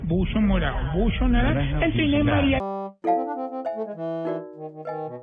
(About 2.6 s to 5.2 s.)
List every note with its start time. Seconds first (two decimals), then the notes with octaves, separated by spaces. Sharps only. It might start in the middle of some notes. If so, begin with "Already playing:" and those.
Already playing: G3
3.04 F#3 E4 A4 D5 F5 A5
3.15 C4
3.25 D4
3.35 C4
3.50 C4
3.65 C5 E5 G#5
3.75 A3
3.85 G#3
3.95 E3
4.25 D#4 F#4 A#4 D5
4.56 D#3
4.71 D#3
4.85 D#3 B4 D#5 G#5
5.06 B2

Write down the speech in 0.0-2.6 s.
buzo morado, buzo naranja. Naranja, Inés naranja. María